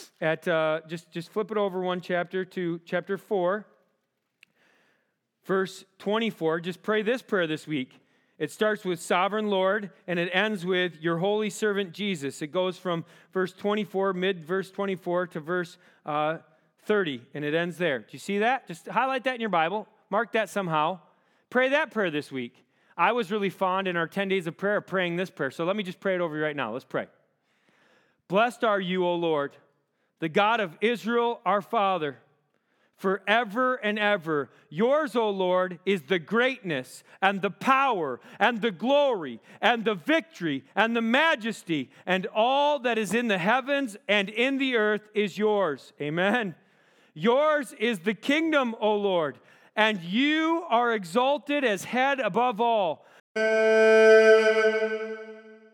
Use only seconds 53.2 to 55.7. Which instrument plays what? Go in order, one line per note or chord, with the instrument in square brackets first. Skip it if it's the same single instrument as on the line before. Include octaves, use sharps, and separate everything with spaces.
[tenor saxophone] A3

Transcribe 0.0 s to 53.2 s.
at, uh, just, just flip it over one chapter to chapter 4 verse 24. Just pray this prayer this week. It starts with sovereign Lord and it ends with your holy servant Jesus. It goes from verse 24, mid verse 24, to verse uh, 30, and it ends there. Do you see that? Just highlight that in your Bible, mark that somehow. Pray that prayer this week. I was really fond in our 10 days of prayer praying this prayer. So let me just pray it over you right now. Let's pray. Blessed are you, O Lord, the God of Israel, our Father forever and ever. Yours, O Lord, is the greatness and the power and the glory and the victory and the majesty, and all that is in the heavens and in the earth is yours. Amen. Yours is the kingdom, O Lord, and you are exalted as head above all.